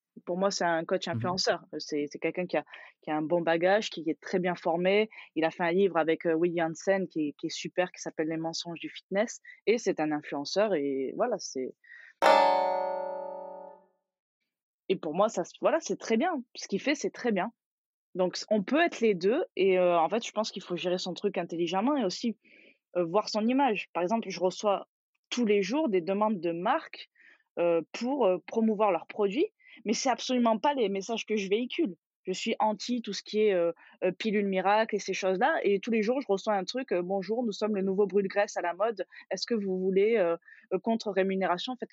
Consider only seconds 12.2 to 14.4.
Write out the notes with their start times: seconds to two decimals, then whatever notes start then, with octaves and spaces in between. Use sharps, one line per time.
12.22 F#3 G#3 D4